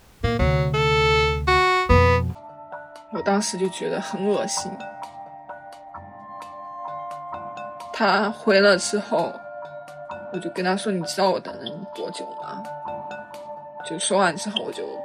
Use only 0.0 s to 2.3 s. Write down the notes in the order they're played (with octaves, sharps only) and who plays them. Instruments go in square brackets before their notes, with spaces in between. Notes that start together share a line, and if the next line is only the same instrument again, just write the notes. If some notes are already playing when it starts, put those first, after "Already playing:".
[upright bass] A#2 [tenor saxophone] A#3
[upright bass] D2 C3 [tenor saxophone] F#3
[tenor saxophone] A4
F#4
[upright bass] F2 B2 [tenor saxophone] B3